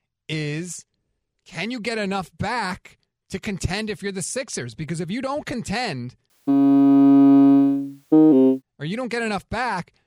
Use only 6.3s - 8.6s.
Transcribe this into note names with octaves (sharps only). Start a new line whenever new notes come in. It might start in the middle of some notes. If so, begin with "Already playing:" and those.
C#3
D#3
C3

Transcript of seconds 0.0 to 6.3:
is can you get enough back to contend if you're the Sixers? Because if you don't contend